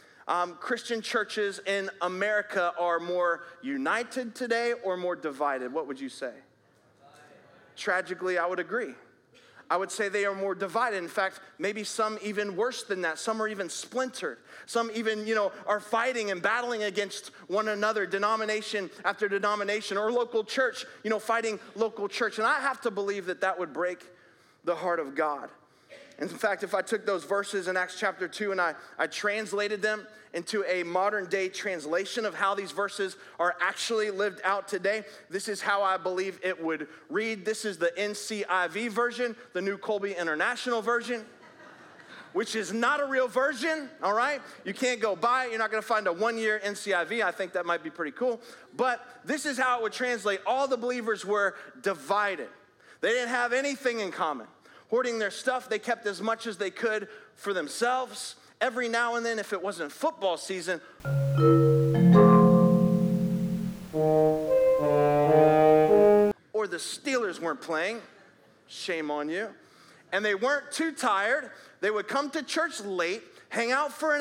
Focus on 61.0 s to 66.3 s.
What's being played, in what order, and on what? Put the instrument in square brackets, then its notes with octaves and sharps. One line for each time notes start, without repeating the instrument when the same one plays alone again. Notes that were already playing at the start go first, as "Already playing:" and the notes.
[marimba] C#3
C#3 E4 A#4
F3 A3
F#3 G#4 C5 C6 D6
[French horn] D#3
C5
D3
D#3
G#3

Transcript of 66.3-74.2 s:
or the Steelers weren't playing, shame on you. And they weren't too tired, they would come to church late, hang out for an